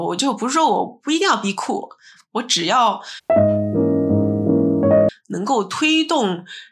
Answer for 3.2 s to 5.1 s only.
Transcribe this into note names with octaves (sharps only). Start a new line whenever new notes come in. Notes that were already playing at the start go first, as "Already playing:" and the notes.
E5
G#2 D#5
E3 A#3 C#4
G#2
E3 A#3 C#4
G#2 C#5
D#5